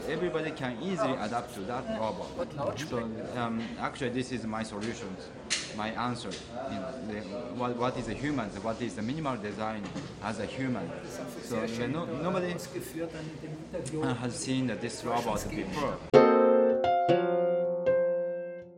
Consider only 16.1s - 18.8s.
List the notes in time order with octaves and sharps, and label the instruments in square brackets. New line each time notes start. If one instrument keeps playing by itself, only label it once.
[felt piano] A#3 A4 C5 [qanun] C4 F#4 D#5
[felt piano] F5
[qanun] F3 F#3
[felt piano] C5